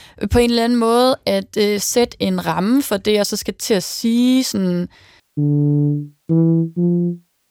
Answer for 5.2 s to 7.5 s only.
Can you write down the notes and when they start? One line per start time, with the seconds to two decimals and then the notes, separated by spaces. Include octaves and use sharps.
5.38 D3
6.29 E3
6.77 F3